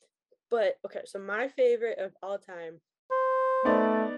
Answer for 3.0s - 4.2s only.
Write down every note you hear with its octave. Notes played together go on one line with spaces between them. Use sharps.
C5
A3 B3 D#4 D5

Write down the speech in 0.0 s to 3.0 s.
But okay, so my favorite of all time